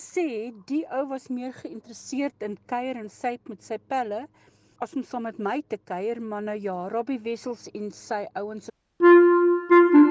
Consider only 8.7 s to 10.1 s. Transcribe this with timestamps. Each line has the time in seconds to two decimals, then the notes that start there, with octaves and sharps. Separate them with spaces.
9.03 F4
9.71 F4
9.94 D4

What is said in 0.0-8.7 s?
sê, die ou was meer geïnteresseerd in kuier en syp met sy pelle as om saam met my te kuier, maar nou ja, Robbie Wessels en sy ouens